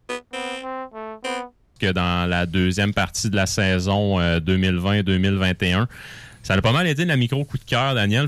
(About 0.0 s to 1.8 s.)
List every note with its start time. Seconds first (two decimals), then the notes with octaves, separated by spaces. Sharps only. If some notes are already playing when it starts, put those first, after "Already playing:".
0.09 B3
0.33 B3 C4
0.63 C4
0.94 A3
1.24 B3 C4